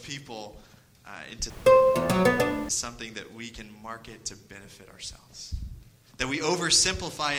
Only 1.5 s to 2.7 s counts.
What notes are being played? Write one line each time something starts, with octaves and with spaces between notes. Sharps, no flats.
C5
E2
F#3
B3
D4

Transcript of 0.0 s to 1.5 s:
people uh, into